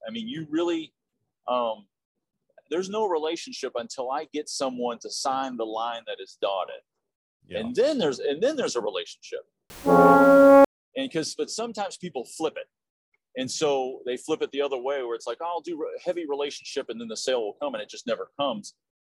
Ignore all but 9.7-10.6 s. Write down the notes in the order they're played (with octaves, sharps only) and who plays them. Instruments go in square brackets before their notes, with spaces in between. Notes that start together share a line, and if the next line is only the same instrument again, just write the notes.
[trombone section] F2 C#3 F3 C#4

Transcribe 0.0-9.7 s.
I mean, you really, um, there's no relationship until I get someone to sign the line that is dotted. Yeah. And then there's and then there's a relationship.